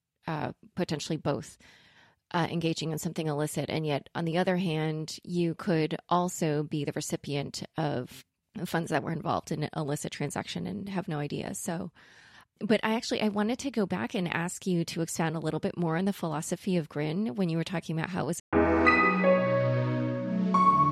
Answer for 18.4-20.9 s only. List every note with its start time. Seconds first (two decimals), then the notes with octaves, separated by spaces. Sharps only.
18.53 E2 G#3 D#4 G4 B4
18.85 F#3 D#6 B6 D#7
19.24 B2 D#4 C#5
20.16 F#3 A3
20.54 E2 D3 C#6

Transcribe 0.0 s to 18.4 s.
uh, potentially both uh, engaging in something illicit. And yet, on the other hand, you could also be the recipient of funds that were involved in an illicit transaction and have no idea. So, but I actually I wanted to go back and ask you to expand a little bit more on the philosophy of Grin when you were talking about how it was